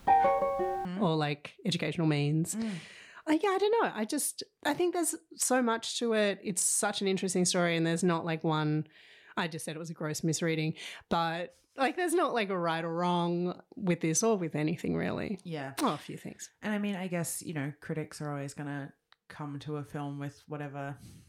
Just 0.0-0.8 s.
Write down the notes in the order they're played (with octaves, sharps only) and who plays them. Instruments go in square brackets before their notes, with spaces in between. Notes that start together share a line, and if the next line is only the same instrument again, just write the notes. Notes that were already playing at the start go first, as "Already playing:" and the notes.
[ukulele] A#4 [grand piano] G5
[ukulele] C#5
C#5
F#4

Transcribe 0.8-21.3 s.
or like educational means. Uh, yeah, I don't know. I just I think there's so much to it. It's such an interesting story, and there's not like one. I just said it was a gross misreading, but like there's not like a right or wrong with this or with anything really. yeah Oh, a few things. and i mean i guess you know critics are always gonna come to a film with whatever